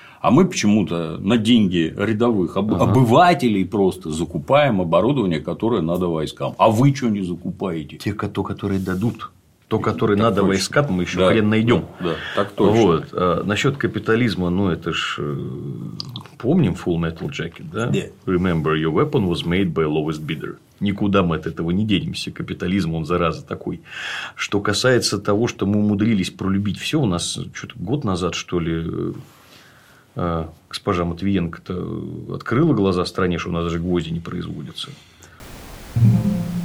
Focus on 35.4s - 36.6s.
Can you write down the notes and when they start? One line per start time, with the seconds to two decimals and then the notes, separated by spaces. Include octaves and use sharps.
35.96 A#2
36.04 G3
36.13 F3